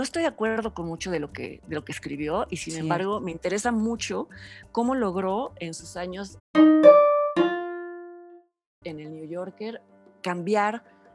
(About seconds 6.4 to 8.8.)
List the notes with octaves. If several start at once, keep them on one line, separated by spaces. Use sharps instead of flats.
D#4
D5
F4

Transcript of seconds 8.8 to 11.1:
en el New Yorker cambiar